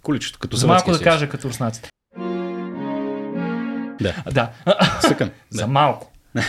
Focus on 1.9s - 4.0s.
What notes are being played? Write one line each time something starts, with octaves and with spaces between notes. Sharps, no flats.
F#3 A#3 C#4 F4
C#3 G#3 D#4
F3 A#3 C#4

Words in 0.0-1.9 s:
Количество, като За малко да съюз. кажа като руснаците.